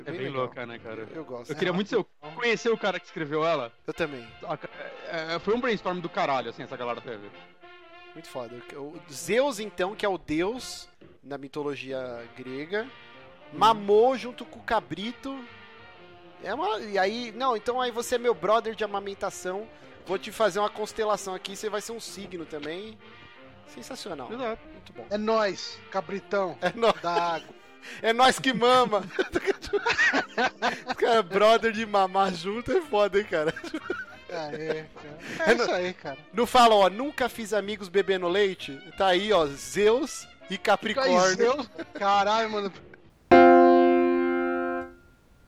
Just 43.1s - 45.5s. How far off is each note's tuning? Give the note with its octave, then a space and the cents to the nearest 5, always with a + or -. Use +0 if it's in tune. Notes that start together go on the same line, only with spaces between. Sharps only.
C4 +0 F4 +0